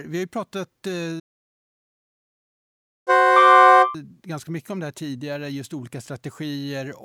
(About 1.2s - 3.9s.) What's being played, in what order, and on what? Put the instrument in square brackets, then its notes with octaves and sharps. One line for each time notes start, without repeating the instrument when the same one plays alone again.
[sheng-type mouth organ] F#4 C5 F#5
[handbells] C6 D6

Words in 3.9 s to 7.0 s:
ganska mycket om det här tidigare, just olika strategier.